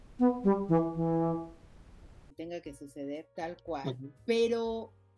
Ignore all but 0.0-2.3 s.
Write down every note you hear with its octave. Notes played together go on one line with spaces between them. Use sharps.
B3
G3
E3
E3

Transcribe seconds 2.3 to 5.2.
tenga que suceder tal cual, pero